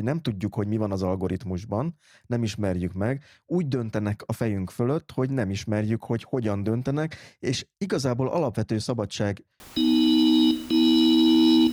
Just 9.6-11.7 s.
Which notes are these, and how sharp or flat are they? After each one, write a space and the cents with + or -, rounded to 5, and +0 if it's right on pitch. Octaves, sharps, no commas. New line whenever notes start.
B3 +0 D#4 +25
B3 +0 E4 -40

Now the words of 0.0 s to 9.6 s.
nem tudjuk, hogy mi van az algoritmusban, nem ismerjük meg, úgy döntenek a fejünk fölött, hogy nem ismerjük, hogy hogyan döntenek, és igazából alapvető szabadság